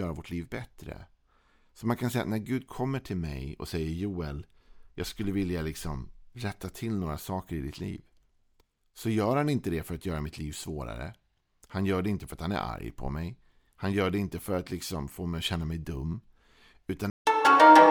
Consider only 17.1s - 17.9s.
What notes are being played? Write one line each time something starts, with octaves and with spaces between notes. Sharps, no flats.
A4
C#4 F#4 G#4
D#4 A#4 D5 F5
D#3 E3 F#3 G3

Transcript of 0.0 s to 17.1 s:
göra vårt liv bättre. Så man kan säga att när Gud kommer till mig och säger Joel, jag skulle vilja liksom rätta till några saker i ditt liv. Så gör han inte det för att göra mitt liv svårare. Han gör det inte för att han är arg på mig. Han gör det inte för att liksom få mig att känna mig dum. Utan